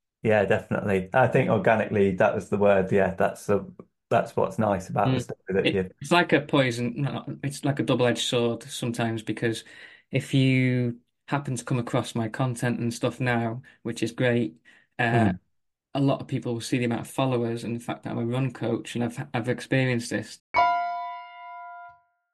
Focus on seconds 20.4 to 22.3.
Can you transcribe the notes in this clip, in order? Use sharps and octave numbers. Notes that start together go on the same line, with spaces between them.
F5 B5 C#7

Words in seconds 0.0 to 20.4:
Yeah, definitely. I think organically that was the word. Yeah, that's the that's what's nice about the Mm. story that It, you it's like a poison, no, it's like a double-edged sword sometimes because if you happen to come across my content and stuff now, which is great, uh, Mm. a lot of people will see the amount of followers and the fact that I'm a run coach, and I've I've experienced this.